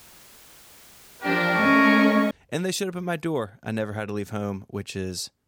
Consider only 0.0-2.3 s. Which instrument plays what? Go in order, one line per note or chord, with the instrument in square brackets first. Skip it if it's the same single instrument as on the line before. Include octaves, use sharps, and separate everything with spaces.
[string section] F3 D4 G4 [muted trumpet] A#4
[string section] A3 C#4 [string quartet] D#5 C#6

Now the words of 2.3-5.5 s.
and they showed up at my door. I never had to leave home, which is